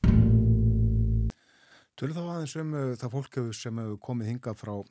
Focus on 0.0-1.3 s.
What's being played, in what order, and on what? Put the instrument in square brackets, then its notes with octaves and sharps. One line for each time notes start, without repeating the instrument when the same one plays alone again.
[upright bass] A1 A#2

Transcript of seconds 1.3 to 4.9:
Tölur þá aðeins um uh, það fólk sem hefur komið hingað frá